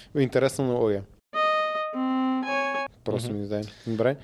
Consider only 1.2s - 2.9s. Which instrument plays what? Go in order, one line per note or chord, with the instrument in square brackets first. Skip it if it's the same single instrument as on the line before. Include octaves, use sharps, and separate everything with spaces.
[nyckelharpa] D#5
C4
C#5 G#5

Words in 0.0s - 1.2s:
Интересна аналогия.